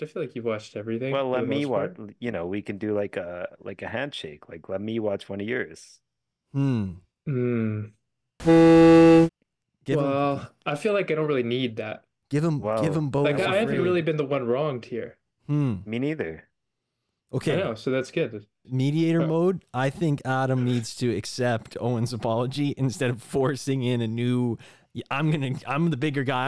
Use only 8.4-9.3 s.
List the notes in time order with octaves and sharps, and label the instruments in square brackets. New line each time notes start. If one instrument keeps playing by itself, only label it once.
[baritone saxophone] E3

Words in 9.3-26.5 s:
Give him, well, I feel like I don't really need that. give him, Well, give him both. Like I haven't really been the one wronged here. Hmm. Me neither. I Okay. know, so that's good. mediator Oh. mode, I think Adam needs to accept Owen's apology instead of forcing in a new. I'm gonna. I'm the bigger guy.